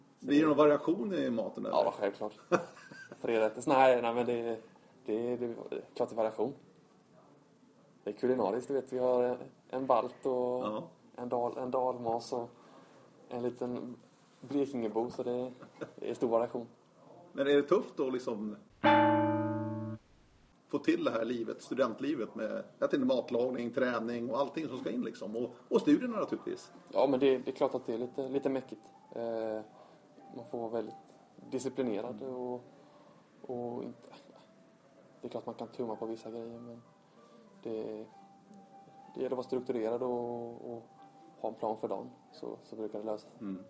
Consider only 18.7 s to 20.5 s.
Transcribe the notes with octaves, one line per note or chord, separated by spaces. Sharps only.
A2 D#4 D5 G#5 A5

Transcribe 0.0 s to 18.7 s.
Blir det någon variation i maten? Eller? Ja, självklart. Tre rätter. Nej, nej, men det, det, det är klart det är variation. Det är kulinariskt, du vet. Vi har en balt och en, dal, en dalmas och en liten Blekingebo. Så det, det är stor variation. Men är det tufft att liksom